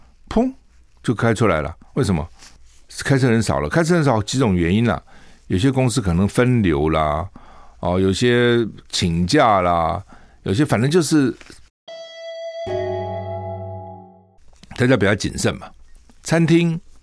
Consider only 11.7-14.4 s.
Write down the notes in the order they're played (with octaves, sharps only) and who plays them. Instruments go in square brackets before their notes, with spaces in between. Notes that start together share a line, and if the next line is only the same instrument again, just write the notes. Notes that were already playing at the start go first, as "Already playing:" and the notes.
[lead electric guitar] E5
[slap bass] G2 [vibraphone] F#3 G5 G#5 [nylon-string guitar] F#4 G#4 D#5